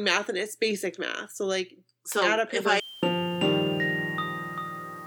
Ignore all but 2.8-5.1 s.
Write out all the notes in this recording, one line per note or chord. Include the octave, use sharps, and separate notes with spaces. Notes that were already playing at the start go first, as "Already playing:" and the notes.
Already playing: G7
F3 F7
D#3 G3 F7
A#6
D#6
D#6